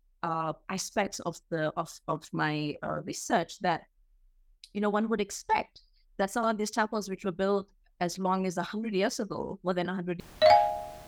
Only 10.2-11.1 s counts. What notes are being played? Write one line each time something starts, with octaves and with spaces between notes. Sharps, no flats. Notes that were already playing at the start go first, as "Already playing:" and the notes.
D#5 F5 G#5